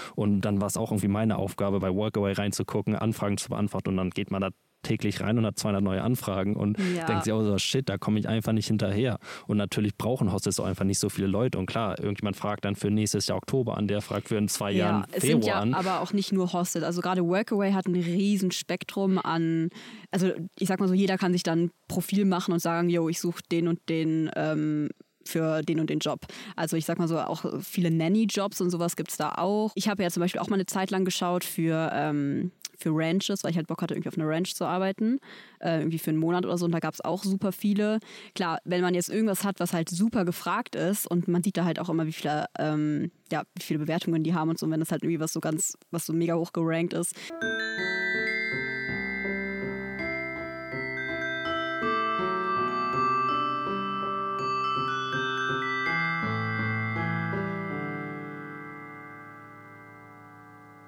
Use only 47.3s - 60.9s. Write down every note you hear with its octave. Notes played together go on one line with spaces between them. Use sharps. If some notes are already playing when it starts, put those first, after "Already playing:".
Already playing: E4
A3 G6
A6
F#3 B6
B6
A3
C7
C3
C2
G3
C3
E4 C7
E4
C3 B6
G6
E4
G6
E4 E6
A3 D6
F#3 D6
D6
B2
D6
C3 D6
D4 E6
G3
G3
C3 D6
E6
C3
F#6
C3 G6
G6
C3
B6
E3 C7
A2
A2
E3
G3
D3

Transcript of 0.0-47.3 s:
Und dann war es auch irgendwie meine Aufgabe, bei Workaway reinzugucken, Anfragen zu beantworten und dann geht man da täglich rein und hat 200 neue Anfragen und Ja. denkt sich auch so, shit, da komme ich einfach nicht hinterher. Und natürlich brauchen Hostels auch einfach nicht so viele Leute. Und klar, irgendjemand fragt dann für nächstes Jahr Oktober an, der fragt für in zwei Jahren es Februar sind ja an. aber auch nicht nur Hostels. Also gerade Workaway hat ein riesen Spektrum an, also ich sag mal so, jeder kann sich dann ein Profil machen und sagen, yo, ich suche den und den ähm, für den und den Job. Also ich sag mal so, auch viele Nanny-Jobs und sowas gibt's da auch. Ich habe ja zum Beispiel auch mal eine Zeit lang geschaut für, ähm, für Ranches, weil ich halt Bock hatte, irgendwie auf einer Ranch zu arbeiten. Äh, irgendwie für einen Monat oder so. Und da gab's auch super viele. Klar, wenn man jetzt irgendwas hat, was halt super gefragt ist und man sieht da halt auch immer, wie viele, ähm, ja, wie viele Bewertungen die haben und so. Und wenn das halt irgendwie was so ganz, was so mega hoch gerankt ist,